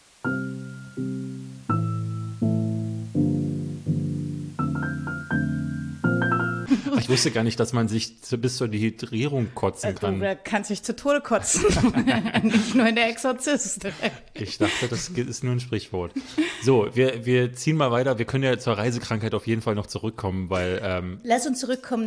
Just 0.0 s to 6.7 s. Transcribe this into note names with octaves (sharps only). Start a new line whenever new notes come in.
C3 G3 C4 F6
C3 G3 C4
A2 E3 A3 E6
A2 E3 A3
G2 D3 F3 A#3
G2 D3 F3 A#3
F2 D3 A3 E6
F6
G6
F6
F2 D3 A3 G6
A#2 F3 C4 F6
G6
E6
F6